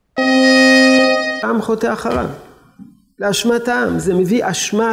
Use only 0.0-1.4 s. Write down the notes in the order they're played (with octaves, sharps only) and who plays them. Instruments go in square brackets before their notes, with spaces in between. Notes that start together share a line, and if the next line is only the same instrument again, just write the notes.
[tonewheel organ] C4 [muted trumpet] D#5